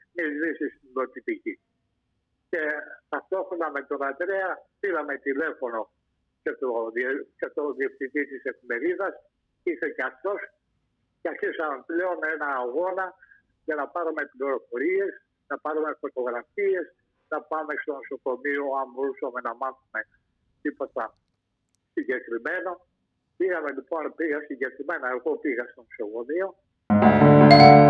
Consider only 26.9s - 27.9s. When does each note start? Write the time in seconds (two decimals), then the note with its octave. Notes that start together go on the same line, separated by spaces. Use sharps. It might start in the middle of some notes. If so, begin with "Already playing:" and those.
Already playing: G#2
27.02 D2
27.21 D3
27.41 D2
27.51 F5
27.60 D3 F#5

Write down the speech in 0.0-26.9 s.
μη ζήσεις την νοτιτική. Και ταυτόχρονα με τον Αντρέα πήραμε τηλέφωνο και το, διε- και το διευθυντή της εφημερίδας, ήρθε και αυτός και αρχίσαμε πλέον ένα αγώνα για να πάρουμε πληροφορίες, να πάρουμε φωτογραφίες, να πάμε στο νοσοκομείο αν μπορούσαμε να μάθουμε τίποτα συγκεκριμένο. Πήγαμε λοιπόν, πήγα συγκεκριμένα, εγώ πήγα στο νοσοκομείο